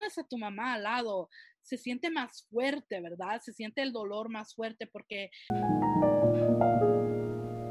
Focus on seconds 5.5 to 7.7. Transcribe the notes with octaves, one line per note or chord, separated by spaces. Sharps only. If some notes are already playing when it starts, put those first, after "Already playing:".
Already playing: A#2 G#3 F#5
G#5
D#3
A#5
D#3
D5
A#2 D5
D#5
A#3
F5
A#2
G#4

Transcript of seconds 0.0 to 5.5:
a tu mamá al lado, se siente más fuerte, ¿verdad? Se siente el dolor más fuerte porque